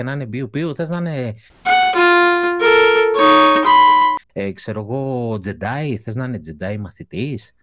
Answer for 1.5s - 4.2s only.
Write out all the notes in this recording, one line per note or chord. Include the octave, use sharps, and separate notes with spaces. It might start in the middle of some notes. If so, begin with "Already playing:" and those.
F#5
F4
A4 A#4
D#4 C#5
B5 C6